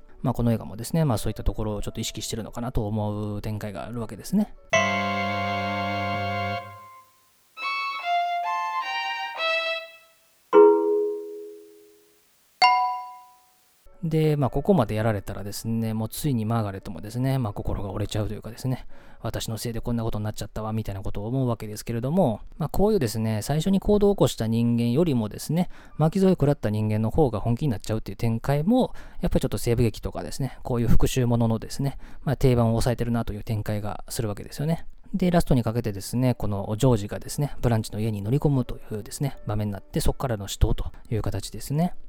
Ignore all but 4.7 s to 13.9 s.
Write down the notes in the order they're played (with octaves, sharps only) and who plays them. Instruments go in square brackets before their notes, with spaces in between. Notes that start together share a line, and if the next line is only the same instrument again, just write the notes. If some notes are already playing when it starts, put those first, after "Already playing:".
[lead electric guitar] G2 [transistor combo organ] C5 C#5 F5 [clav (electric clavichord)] E5 [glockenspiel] C6 C7 C#7
[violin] C#6 E6
F5
A5 C6
G5 A#5
E5 E6
[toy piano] E4 G#4 B4 C6
[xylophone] F#5 B5